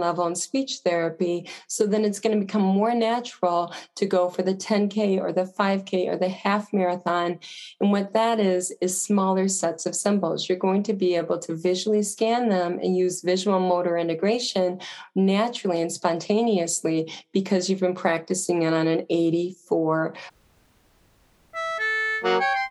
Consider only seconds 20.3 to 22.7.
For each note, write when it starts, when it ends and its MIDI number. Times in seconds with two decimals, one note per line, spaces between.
21.55 21.75 76
21.79 22.18 69
22.24 22.36 54
22.24 22.36 58
22.40 22.51 73
22.40 22.62 79
22.55 22.65 84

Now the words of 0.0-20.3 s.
level in speech therapy so then it's going to become more natural to go for the 10k or the 5k or the half marathon. And what that is is smaller sets of symbols. You're going to be able to visually scan them and use visual motor integration naturally and spontaneously because you've been practicing it on an 84